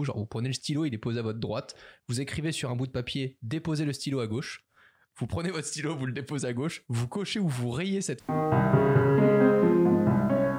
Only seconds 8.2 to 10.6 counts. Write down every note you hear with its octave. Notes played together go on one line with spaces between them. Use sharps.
D#3
C2
C#3
C#3
G#3
C4
F3
G#2
C2
C#4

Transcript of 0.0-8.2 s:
Genre vous prenez le stylo, il est posé à votre droite. Vous écrivez sur un bout de papier, déposez le stylo à gauche. Vous prenez votre stylo, vous le déposez à gauche, vous cochez ou vous rayez cette